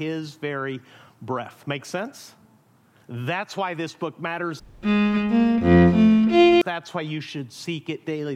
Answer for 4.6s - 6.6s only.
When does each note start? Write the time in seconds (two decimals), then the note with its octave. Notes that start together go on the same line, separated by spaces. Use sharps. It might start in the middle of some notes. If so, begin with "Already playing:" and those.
4.84 G#3
5.30 A#3
5.62 F2
5.95 A3
6.31 F4